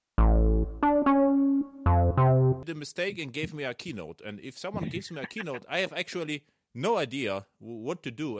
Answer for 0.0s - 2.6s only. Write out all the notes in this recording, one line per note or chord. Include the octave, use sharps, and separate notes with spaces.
A1
D4
C#4
F2
C3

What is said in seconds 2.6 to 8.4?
the mistake and gave me a keynote. And if someone gives me a keynote, I have actually no idea what to do.